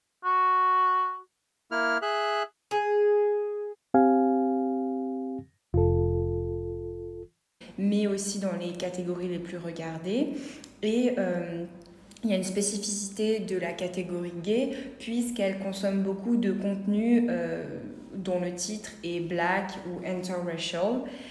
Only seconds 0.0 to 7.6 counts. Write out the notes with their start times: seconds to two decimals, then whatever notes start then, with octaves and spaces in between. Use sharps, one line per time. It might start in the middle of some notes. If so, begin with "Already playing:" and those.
0.24 F#4
1.71 A#3 E4 F6
2.02 G#4 E5 F#6
2.71 G#4
3.94 C4 G4 F5 G#5
5.74 F1 F4 A4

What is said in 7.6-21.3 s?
mais aussi dans les catégories les plus regardées. Et il y a une spécificité de la catégorie gay puisqu'elle consomme beaucoup de contenu euh, dont le titre est black ou interracial.